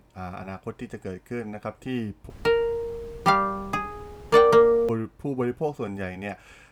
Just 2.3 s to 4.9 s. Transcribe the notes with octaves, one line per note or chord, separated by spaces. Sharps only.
A#4
G3 G4 F5
G#4
A#3 D5 F#5 G5
A#3